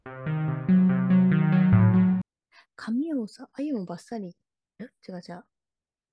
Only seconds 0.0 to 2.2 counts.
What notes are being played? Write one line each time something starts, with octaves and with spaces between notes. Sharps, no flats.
C3
D#3
C3
F#3
C3
F#3
D#3
F#3
A2
F#3